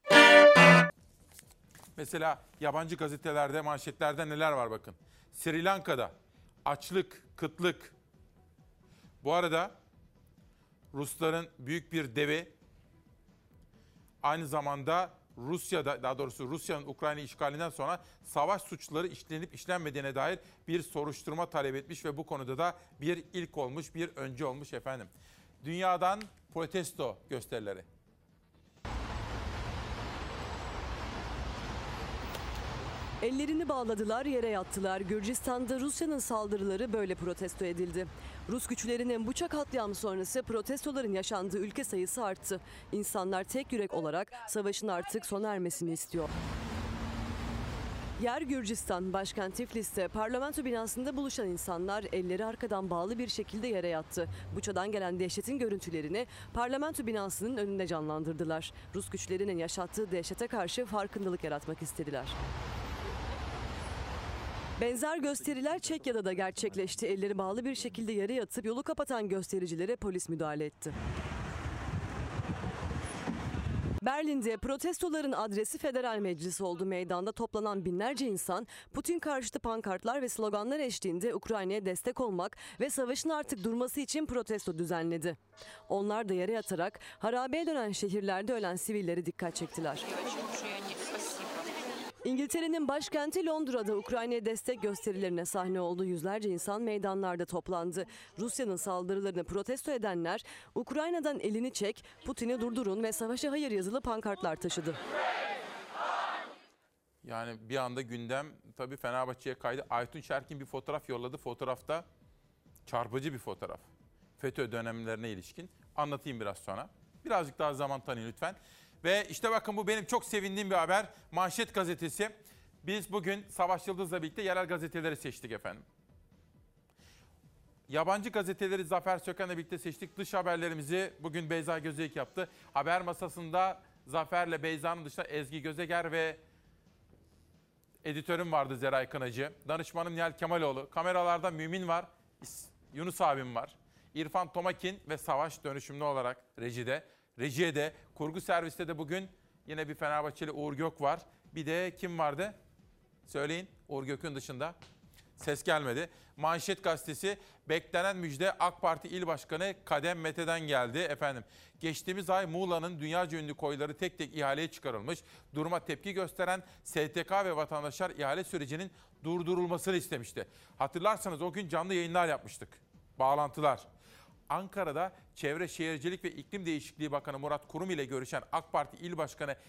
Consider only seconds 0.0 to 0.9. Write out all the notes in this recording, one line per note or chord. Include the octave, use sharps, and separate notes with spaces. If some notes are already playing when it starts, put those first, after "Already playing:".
G3 A#3 D4 D5
E2 B3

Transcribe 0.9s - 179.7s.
Mesela yabancı gazetelerde, manşetlerde neler var bakın. Sri Lanka'da açlık, kıtlık. Bu arada Rusların büyük bir devi aynı zamanda Rusya'da daha doğrusu Rusya'nın Ukrayna işgalinden sonra savaş suçları işlenip işlenmediğine dair bir soruşturma talep etmiş ve bu konuda da bir ilk olmuş, bir önce olmuş efendim. Dünyadan protesto Ellerini bağladılar, yere yattılar. Gürcistan'da Rusya'nın saldırıları böyle protesto edildi. Rus güçlerinin Buça katliamı sonrası protestoların yaşandığı ülke sayısı arttı. İnsanlar tek yürek olarak savaşın artık sona ermesini istiyor. Yer Gürcistan, başkent Tiflis'te parlamento binasında buluşan insanlar elleri arkadan bağlı bir şekilde yere yattı. Buça'dan gelen dehşetin görüntülerini parlamento binasının önünde canlandırdılar. Rus güçlerinin yaşattığı dehşete karşı farkındalık yaratmak istediler. Benzer gösteriler Çekya'da da gerçekleşti. Elleri bağlı bir şekilde yere yatıp yolu kapatan göstericilere polis müdahale etti. Berlin'de protestoların adresi Federal Meclis oldu. Meydanda toplanan binlerce insan Putin karşıtı pankartlar ve sloganlar eşliğinde Ukrayna'ya destek olmak ve savaşın artık durması için protesto düzenledi. Onlar da yere yatarak harabeye dönen şehirlerde ölen sivilleri dikkat çektiler. İngiltere'nin başkenti Londra'da Ukrayna'ya destek gösterilerine sahne oldu. Yüzlerce insan meydanlarda toplandı. Rusya'nın saldırılarını protesto edenler Ukrayna'dan elini çek, Putin'i durdurun ve savaşa hayır yazılı pankartlar taşıdı. Yani bir anda gündem tabii Fenerbahçe'ye kaydı. Aytun Şerkin bir fotoğraf yolladı. Fotoğrafta çarpıcı bir fotoğraf. FETÖ dönemlerine ilişkin. Anlatayım biraz sonra. Birazcık daha zaman tanıyın lütfen. Ve işte bakın bu benim çok sevindiğim bir haber. Manşet gazetesi. Biz bugün Savaş Yıldız'la birlikte yerel gazeteleri seçtik efendim. Yabancı gazeteleri Zafer Söken'le birlikte seçtik. Dış haberlerimizi bugün Beyza Gözeyik yaptı. Haber masasında Zafer'le Beyza'nın dışında Ezgi Gözeger ve editörüm vardı Zeray Kınacı. Danışmanım Nihal Kemaloğlu. Kameralarda Mümin var, Yunus abim var. İrfan Tomakin ve Savaş dönüşümlü olarak rejide. Rejiye de, kurgu serviste de bugün yine bir Fenerbahçeli Uğur Gök var. Bir de kim vardı? Söyleyin Uğur Gök'ün dışında. Ses gelmedi. Manşet gazetesi beklenen müjde AK Parti İl Başkanı Kadem Mete'den geldi. Efendim geçtiğimiz ay Muğla'nın dünyaca ünlü koyları tek tek ihaleye çıkarılmış. Duruma tepki gösteren STK ve vatandaşlar ihale sürecinin durdurulmasını istemişti. Hatırlarsanız o gün canlı yayınlar yapmıştık. Bağlantılar. Ankara'da Çevre Şehircilik ve İklim Değişikliği Bakanı Murat Kurum ile görüşen AK Parti İl Başkanı